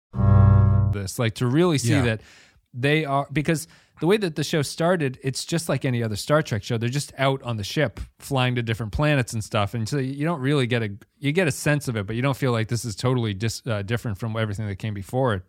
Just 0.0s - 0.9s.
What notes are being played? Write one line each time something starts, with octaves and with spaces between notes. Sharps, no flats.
B1 G2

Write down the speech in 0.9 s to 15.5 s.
this. Like to really see Yeah. that they are because the way that the show started, it's just like any other Star Trek show. They're just out on the ship flying to different planets and stuff, and so you don't really get a you get a sense of it, but you don't feel like this is totally dis, uh, different from everything that came before it.